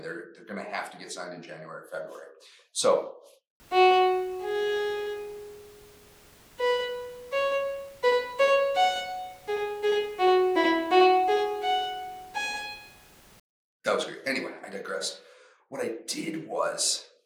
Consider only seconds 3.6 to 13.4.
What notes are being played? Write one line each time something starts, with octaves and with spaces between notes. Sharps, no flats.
F#4
G#4
B4
C#5
B4
C#5
F#5
G#4
G#4
F#4
E4
F#4
G#4
F#5
G#5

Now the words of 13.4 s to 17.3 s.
that was great. Anyway, I digress. What I did was